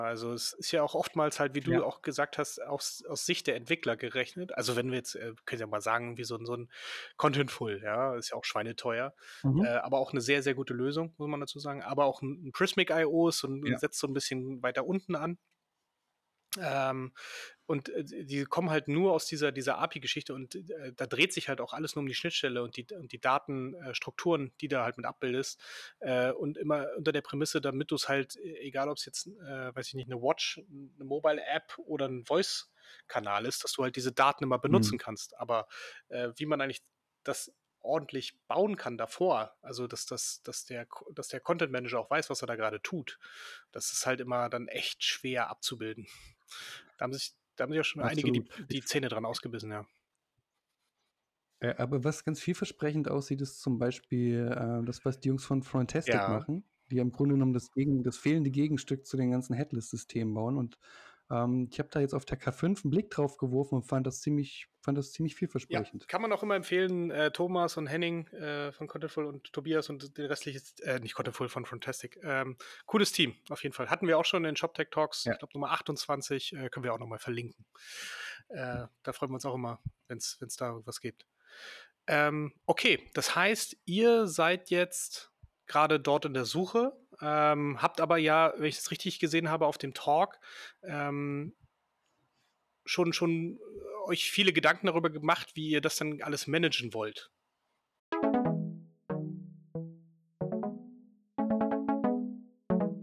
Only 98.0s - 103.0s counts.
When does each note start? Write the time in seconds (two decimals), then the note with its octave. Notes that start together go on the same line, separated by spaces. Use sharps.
98.12 E4 G#4
98.23 A3 C#4
98.34 G#3 B3
98.45 E3 G#3
99.10 D#3 F#3
99.75 E3
100.41 D#3 F#3
100.52 F#3 A3
100.63 G#3 B3
101.38 A3 C#4
101.50 A3 C#4
101.61 A3 C#4
101.71 A3 C#4
101.88 A3 C#4
102.04 G#3 B3
102.70 F#3 A3
102.80 E3 G#3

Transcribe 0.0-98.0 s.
Also, es ist ja auch oftmals halt, wie du Ja. auch gesagt hast, aus aus Sicht der Entwickler gerechnet. Also, wenn wir jetzt äh, können ja mal sagen, wie so so 'n Contentful, ja, ist ja auch schweineteuer, Mhm. äh, aber auch 'ne sehr, sehr gute Lösung, muss man dazu sagen. Aber auch 'n 'n Prismic.io ist so 'n Ja. setzt so 'n bisschen weiter unten an. Ähm, und, äh, die kommen halt nur aus dieser dieser API-Geschichte und, äh, da dreht sich halt auch alles nur um die Schnittstelle und die und die Daten äh, die da halt mit abbildest, äh, und immer unter der Prämisse, damit du's halt, e egal ob's jetzt, äh, weiß ich nicht, 'ne Watch, 'ne Mobile-App oder 'n Voice-Kanal ist, dass du halt diese Daten immer benutzen Mhm. kannst. Aber, äh, wie man eigentlich das ordentlich bauen kann davor, also, dass dass dass der dass der Content Manager auch weiß, was er da grade tut, das ist halt immer dann echt schwer abzubilden. Da haben sich da haben sich auch schon einige die Absolut. die Zähne dran ausgebissen, ja. Äh, aber was ganz vielversprechend aussieht, ist zum Beispiel, äh, das, was die Jungs von Frontastic Ja. machen, die im Grunde genommen das Gegen das fehlende Gegenstück zu den ganzen Headless-Systemen bauen. Und, ähm, ich habe da jetzt auf der K5 'n Blick drauf geworfen und fand das ziemlich fand das ziemlich Ja, vielversprechend. kann man auch immer empfehlen, äh, Thomas und Henning, äh, von Contentful und Tobias und den restliches äh, nicht Contentful, von Frontastic. Ähm, cooles Team, auf jeden Fall. Hatten wir auch schon in ShopTech Talks, Ja. ich glaube Nummer 28, äh, können wir auch noch mal verlinken. Äh, da freuen wir uns auch immer, wenn's wenn's da was gibt. Ähm, okay, das heißt, ihr seid jetzt grade dort in der Suche, ähm, habt aber ja, wenn ich das richtig gesehen habe auf dem Talk, ähm schon schon euch viele Gedanken darüber gemacht, wie ihr das dann alles managen wollt.